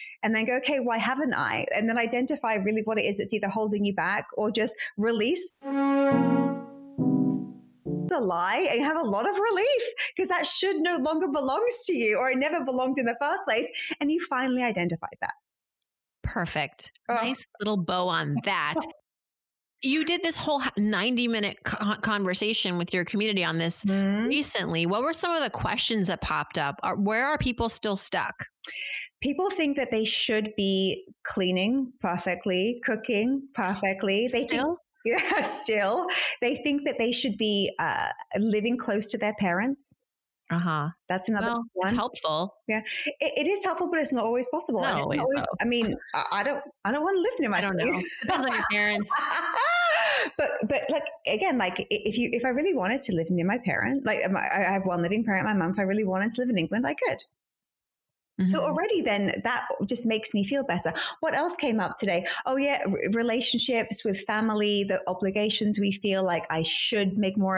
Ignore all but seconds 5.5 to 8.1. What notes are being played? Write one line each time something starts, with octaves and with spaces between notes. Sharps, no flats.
C#4
C3 F3 A#3
C3 D#3 G3 B3
D3 F3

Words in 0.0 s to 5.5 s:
and then go okay, why haven't I? And then identify really what it is that's either holding you back or just release